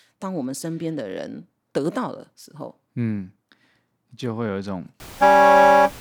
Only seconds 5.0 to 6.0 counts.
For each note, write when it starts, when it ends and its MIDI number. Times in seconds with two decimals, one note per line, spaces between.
5.21 5.85 55
5.21 5.85 61
5.21 5.85 73